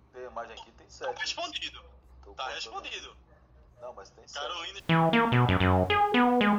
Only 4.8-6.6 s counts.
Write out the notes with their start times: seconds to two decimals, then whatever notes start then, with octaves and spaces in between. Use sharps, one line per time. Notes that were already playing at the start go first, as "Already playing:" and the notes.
4.89 E3
5.13 A#3
5.32 B2
5.49 F#2
5.60 F#2
5.90 G#4
6.14 B3
6.41 G#3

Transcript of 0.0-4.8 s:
tem a imagem aqui, tem sete. Tá respondido. Tô tá respondido. Não, mas tem sete. Carolina